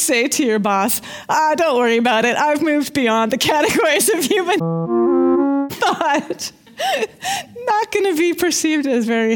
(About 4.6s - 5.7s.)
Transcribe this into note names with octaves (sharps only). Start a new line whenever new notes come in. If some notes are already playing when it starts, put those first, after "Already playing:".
Already playing: E3
A#3 F4
C#4
C4
C#4